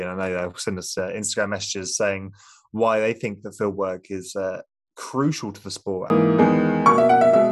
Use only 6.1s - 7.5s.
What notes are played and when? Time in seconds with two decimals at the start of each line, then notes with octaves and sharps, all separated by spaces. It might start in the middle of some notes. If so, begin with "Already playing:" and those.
Already playing: G#2 E3 A#3 D#6
6.38 E2 D#3 G#3 B3
6.86 B2 A#3 C#6
6.98 E5
7.09 F#5
7.21 E5
7.33 B2 G#3 E5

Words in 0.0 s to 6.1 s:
and I know they'll send us uh, Instagram messages saying why they think the field work is uh, crucial to the sport,